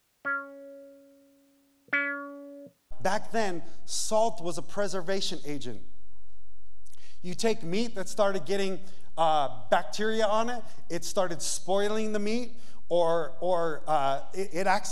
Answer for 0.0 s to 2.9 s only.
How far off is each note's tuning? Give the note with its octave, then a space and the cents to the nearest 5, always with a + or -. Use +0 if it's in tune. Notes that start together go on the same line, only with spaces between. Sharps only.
C#4 +5
C#4 +35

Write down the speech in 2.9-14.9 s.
Back then, salt was a preservation agent. You take meat that started getting uh, bacteria on it, it started spoiling the meat, or, or uh, it, it, acts